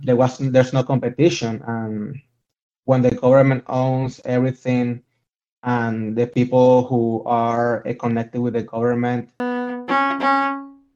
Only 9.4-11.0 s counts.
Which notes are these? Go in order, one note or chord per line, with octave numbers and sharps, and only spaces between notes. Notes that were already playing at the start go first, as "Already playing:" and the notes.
Already playing: B3
C#4
C#4